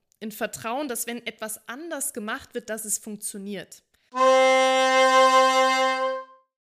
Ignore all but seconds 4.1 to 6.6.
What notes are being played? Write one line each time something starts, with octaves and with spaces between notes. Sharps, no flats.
C4 C5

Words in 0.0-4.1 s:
in Vertrauen, dass wenn etwas anders gemacht wird, dass es funktioniert.